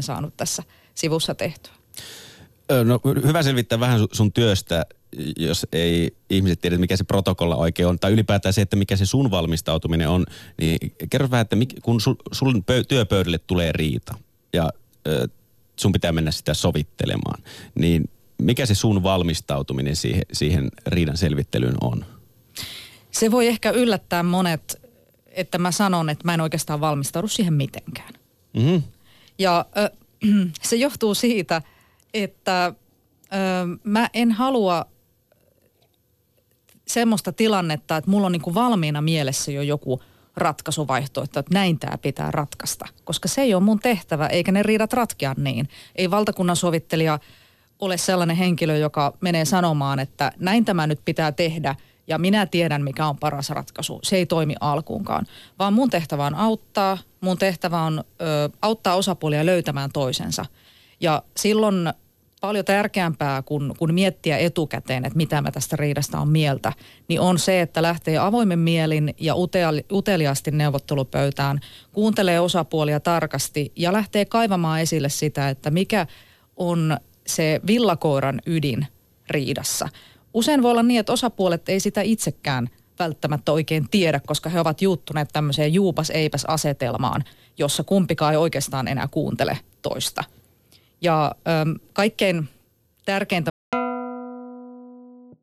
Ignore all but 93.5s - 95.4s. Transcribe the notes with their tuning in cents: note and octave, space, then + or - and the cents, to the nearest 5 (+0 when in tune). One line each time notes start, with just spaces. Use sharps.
B3 +0 F5 -35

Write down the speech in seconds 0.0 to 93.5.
saanut tässä sivussa tehtyä. No hyvä selvittää vähän sun työstä jos ei ihmiset tiedä, mikä se protokolla oikein on, tai ylipäätään se, että mikä se sun valmistautuminen on, niin kerro vähän, että kun sun, sun pö, työpöydälle tulee riita ja ö, sun pitää mennä sitä sovittelemaan, niin mikä se sun valmistautuminen siihen, siihen riidan selvittelyyn on? Se voi ehkä yllättää monet, että mä sanon, että mä en oikeastaan valmistaudu siihen mitenkään. Mm-hmm. Ja ö, se johtuu siitä, että ö, mä en halua semmoista tilannetta, että mulla on niin kuin valmiina mielessä jo joku ratkaisuvaihtoehto, että näin tämä pitää ratkaista. Koska se ei ole mun tehtävä, eikä ne riidat ratkea niin. Ei valtakunnan sovittelija ole sellainen henkilö, joka menee sanomaan, että näin tämä nyt pitää tehdä ja minä tiedän, mikä on paras ratkaisu. Se ei toimi alkuunkaan, vaan mun tehtävä on auttaa. Mun tehtävä on ö, auttaa osapuolia löytämään toisensa. Ja silloin paljon tärkeämpää kuin, kuin miettiä etukäteen, että mitä mä tästä riidasta on mieltä, niin on se, että lähtee avoimen mielin ja uteliaasti neuvottelupöytään, kuuntelee osapuolia tarkasti ja lähtee kaivamaan esille sitä, että mikä on se villakoiran ydin riidassa. Usein voi olla niin, että osapuolet ei sitä itsekään välttämättä oikein tiedä, koska he ovat juuttuneet tämmöiseen juupas-eipäs asetelmaan, jossa kumpikaan ei oikeastaan enää kuuntele toista– ja äm, kaikkein tärkeintä